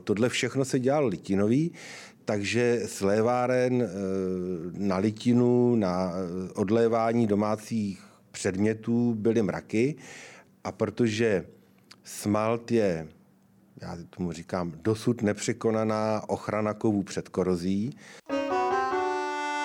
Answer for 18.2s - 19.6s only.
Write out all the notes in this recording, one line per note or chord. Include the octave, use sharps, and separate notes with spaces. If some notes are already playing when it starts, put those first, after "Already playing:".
C#4 D#4
B3 F#4
C4 G4
D4 F#4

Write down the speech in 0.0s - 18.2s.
Tohle všechno se dělalo litinový takže sléváren eh, na litinu, na eh, odlévání domácích předmětů byly mraky. A protože smalt je, já tomu říkám, dosud nepřekonaná ochrana kovů před korozí,